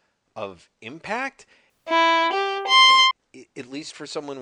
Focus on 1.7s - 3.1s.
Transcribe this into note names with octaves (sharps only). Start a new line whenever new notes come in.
E4
G4
C6